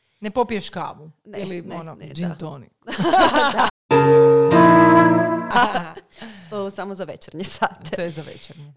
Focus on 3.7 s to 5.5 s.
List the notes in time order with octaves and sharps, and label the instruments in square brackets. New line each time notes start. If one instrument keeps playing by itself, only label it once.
[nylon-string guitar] C#3 A#4 A5
[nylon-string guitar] A#2 F3 D#4 [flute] E4